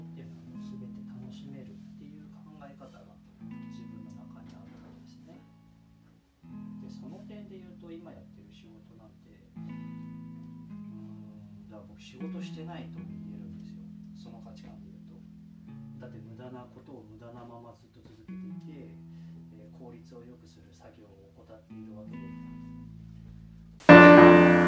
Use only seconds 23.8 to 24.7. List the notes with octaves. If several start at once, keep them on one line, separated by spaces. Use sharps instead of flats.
F2 D4
F2